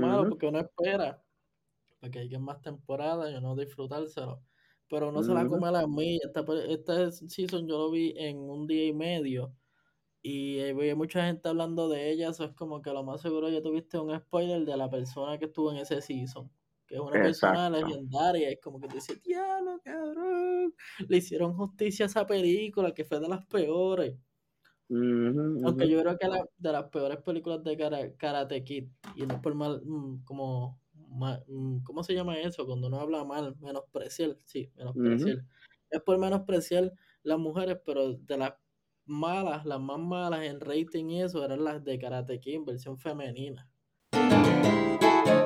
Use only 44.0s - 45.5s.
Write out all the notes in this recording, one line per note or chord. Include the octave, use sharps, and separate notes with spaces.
A#3 B3 D4 A4
F#2 A#2 E3 G#3 A#3 D4
D3 F3 B3 C#4 D4
D2 G#3 E4 G4
E4 F#4 G#4 A4 E5
D3 F3 A3 C#5 D#5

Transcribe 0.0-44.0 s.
malo porque uno espera para que haya más temporadas y uno disfrutárselo. Pero uno se la come a las millas. Esta, esta season yo lo vi en un día y medio. Y eh, vi mucha gente hablando de ella. Eso es como que lo más seguro ya tuviste un spoiler de la persona que estuvo en ese season. que es una persona legendaria, es como que te dice, diablo, cabrón, le hicieron justicia a esa película, que fue de las peores. Aunque yo creo que la, de las peores películas de Karate Kid, y no es por mal, mm, como, ¿cómo se llama eso? Cuando uno habla mal, menospreciar, sí, menospreciar. Es por menospreciar las mujeres, pero de las malas, las más malas en rating y eso, eran las de Karate Kid versión femenina.